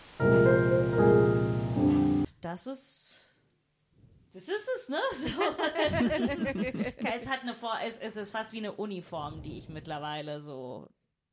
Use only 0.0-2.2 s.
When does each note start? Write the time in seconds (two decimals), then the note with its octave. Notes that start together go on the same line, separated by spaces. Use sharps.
0.20 C2 A#2 F3 G#3 A#4
0.46 C5
0.71 C5
0.93 A#4
0.98 C2 A#2 F3 G#3 G#4
1.76 F2 D3 G3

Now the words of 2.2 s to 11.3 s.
das ist, das ist es, ne? So. es hat eine Vor es, es ist fast wie eine Uniform, die ich mittlerweile so,